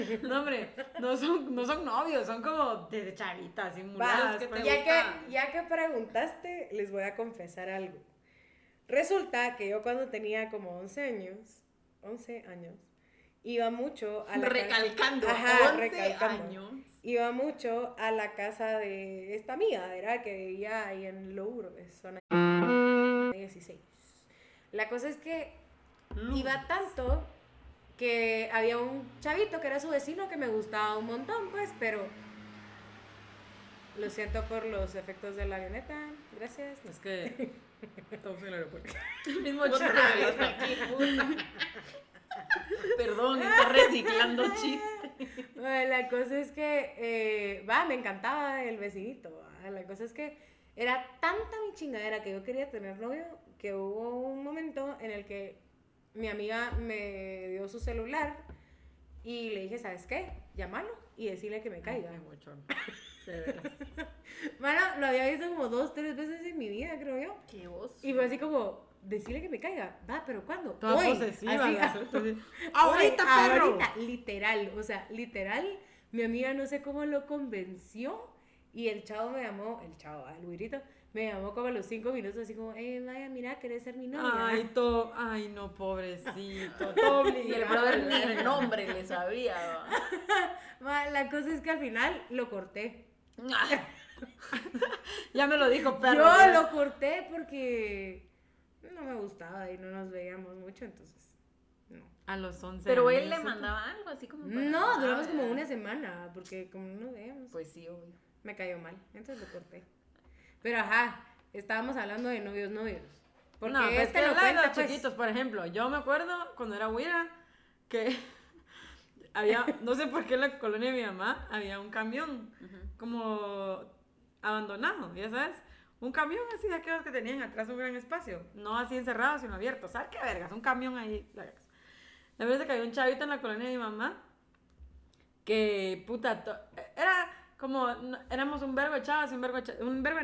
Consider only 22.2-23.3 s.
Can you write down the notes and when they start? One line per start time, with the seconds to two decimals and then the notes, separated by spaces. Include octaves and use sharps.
22.32 F3
22.66 B3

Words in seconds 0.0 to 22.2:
No, hombre, no son, no son novios, son como de chavitas y Va, muladas. que te ya, gusta. que, ya que preguntaste, les voy a confesar algo. Resulta que yo cuando tenía como 11 años, 11 años, iba mucho a la casa- Recalcando, Ajá, 11 recalcando. años. Iba mucho a la casa de esta amiga, era que vivía ahí en Lourdes, zona